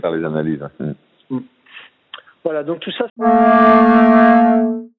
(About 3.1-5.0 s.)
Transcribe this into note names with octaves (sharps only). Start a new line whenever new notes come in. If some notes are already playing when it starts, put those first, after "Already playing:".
A3 A#3